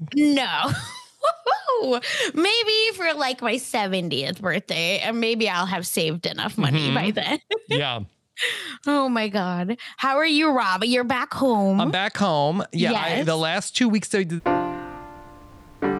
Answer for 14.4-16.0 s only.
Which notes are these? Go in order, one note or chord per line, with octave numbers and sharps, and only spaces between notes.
C3 F3 C4 D4 F4
D3 G3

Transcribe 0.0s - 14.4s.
no. maybe for like my 70th birthday, and maybe I'll have saved enough money Mm-hmm. by then. yeah. oh my god. How are you, Rob? You're back home. I'm back home. Yeah, I, the last two weeks that we did